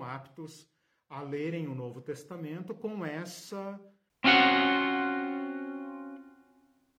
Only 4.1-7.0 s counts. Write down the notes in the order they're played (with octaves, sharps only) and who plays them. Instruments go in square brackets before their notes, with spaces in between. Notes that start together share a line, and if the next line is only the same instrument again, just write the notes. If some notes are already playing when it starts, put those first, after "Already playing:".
[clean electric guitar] C4 C#4 F4 F#4 F#5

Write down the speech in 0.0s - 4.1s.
aptos a lerem o Novo Testamento com essa